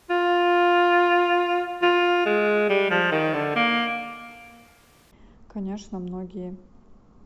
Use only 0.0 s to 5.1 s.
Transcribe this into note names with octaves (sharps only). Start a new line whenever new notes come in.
F4
F4
G#3
G3
F3
D#3
D3
A#3